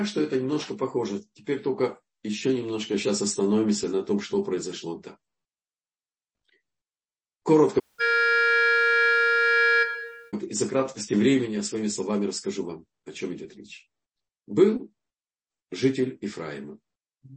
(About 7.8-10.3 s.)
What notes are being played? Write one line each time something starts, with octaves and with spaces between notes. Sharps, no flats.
A#4 G#6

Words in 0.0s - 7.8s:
что это немножко похоже, теперь только еще немножко сейчас остановимся на том, что произошло там. Коротко,